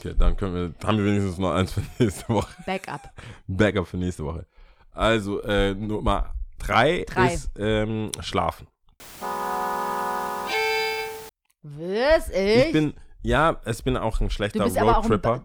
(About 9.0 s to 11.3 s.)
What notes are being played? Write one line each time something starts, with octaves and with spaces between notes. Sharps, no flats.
F#3 G#3 B3
A4 G5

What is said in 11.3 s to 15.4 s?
Was? Ich? Ich bin, ja, es bin auch ein du schlechter bist aber auch ein, Roadtripper.